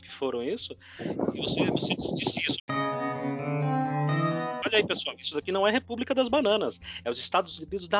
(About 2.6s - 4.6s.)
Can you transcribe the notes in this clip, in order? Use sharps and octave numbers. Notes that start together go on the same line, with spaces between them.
C#3 D#5
B3
C#3
D3
C4
D3
E3 D#5
B3